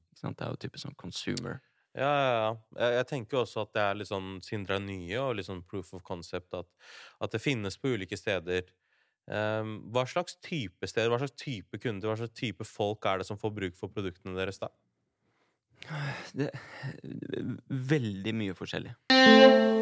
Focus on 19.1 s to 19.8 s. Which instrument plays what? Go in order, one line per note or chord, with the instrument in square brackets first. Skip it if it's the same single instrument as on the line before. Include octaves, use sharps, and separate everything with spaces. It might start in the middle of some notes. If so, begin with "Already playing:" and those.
Already playing: [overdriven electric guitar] C4
[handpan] A3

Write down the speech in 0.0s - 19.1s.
Det er jo typisk sånn consumer. Ja, ja, ja. Jeg, tenker også at det er litt sånn Sindre nye, og litt sånn proof of concept, at, at det finnes på ulike steder. Um, hva slags type steder, hva slags type kunder, hva slags type folk er det som får bruk for produktene deres da? Det, veldig mye forskjellig.